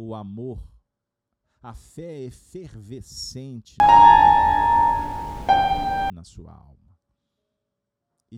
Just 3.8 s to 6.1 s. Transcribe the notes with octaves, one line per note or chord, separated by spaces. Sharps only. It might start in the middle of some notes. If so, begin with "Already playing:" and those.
Already playing: G#5
A#5
A5
G#5
G5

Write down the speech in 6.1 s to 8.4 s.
na sua alma. E